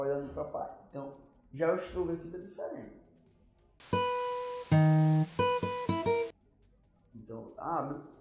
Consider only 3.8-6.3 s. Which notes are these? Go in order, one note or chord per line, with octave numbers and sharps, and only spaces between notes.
B4
D#3
B4
B4
E4
A#4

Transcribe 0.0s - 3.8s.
olhando pra praia. Então, já o extrovertido é diferente.